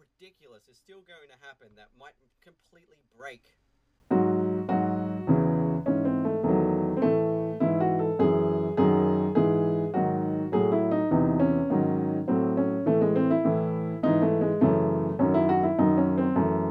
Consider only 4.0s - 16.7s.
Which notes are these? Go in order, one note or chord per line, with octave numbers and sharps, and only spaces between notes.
G#2 F#3 F#4
G#2 F#3 F#4
E2 C#3 E3
G#2 E3 C#4
C4
A3
E2 D#3 F#3 A3
C4
A2 E3 A3
G#2 E3 E4
F#4
A4
F#2 E3 G#4
F#2 D#3 F#3 G#4
G#2 E3 G#4
G#2 D#3 F#3 F#4
A2 F#3 G#4
E4
D#4
E2 C3 E3 D#4
C#4
G#2 D#3 F#3
A2 F#3 C4
C#4
A2 E3 A3
G#3
C4
E4
A2 E3
G#2 E3 D#4
A3
G#3
F#2 C#3 E3 A3
F#2 D#3 F#3 C#4
E4
F#4
E4
F#2 D#3 F#3 D#4
C#4
C4
F#2 E3 A3